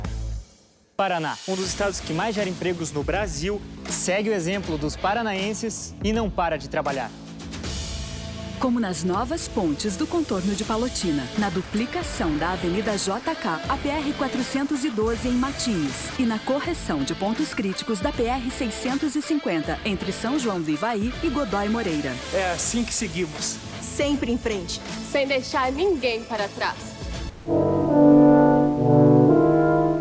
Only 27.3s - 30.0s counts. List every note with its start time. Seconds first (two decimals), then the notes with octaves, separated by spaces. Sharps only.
27.47 G2 A#2 D3 D#4 E4
27.87 D3 F3 B3 D4
28.78 B2 D3
29.27 D#3 G#3 E4 F4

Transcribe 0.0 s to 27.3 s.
Paraná, um dos estados que mais gera empregos no Brasil, segue o exemplo dos paranaenses e não para de trabalhar. Como nas novas pontes do contorno de Palotina, na duplicação da Avenida JK, a PR 412 em Matinhos e na correção de pontos críticos da PR 650 entre São João do Ivaí e Godói Moreira. É assim que seguimos. Sempre em frente, sem deixar ninguém para trás.